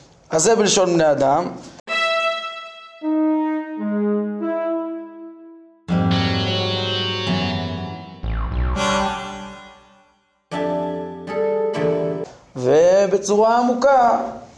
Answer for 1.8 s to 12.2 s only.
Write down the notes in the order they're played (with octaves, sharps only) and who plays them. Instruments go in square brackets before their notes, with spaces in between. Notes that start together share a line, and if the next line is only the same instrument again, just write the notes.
[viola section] E5
[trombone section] D#4
G#3
E4
[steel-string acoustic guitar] F2 [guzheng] G#2 G3 A#3
[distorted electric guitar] F#3
[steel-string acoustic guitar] F#4 C#5
[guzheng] C5
[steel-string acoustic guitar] F#2 B3 [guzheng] E3
[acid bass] A1
B1
[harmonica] D3 C#4 D4 [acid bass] G3
[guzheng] F2 D4 G4 E5 G#5 A5
G3 G#4 A4
E2 A#2 D3 E4 G4 B5